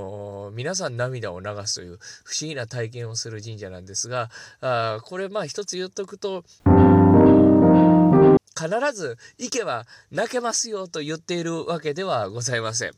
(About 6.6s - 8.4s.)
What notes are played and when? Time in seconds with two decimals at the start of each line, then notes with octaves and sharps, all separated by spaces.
6.66 G2 F3 C4
7.13 C3 G3 A#3 D#4 A#4
7.62 F3 D#4 A#4
8.11 D#3 C4 G4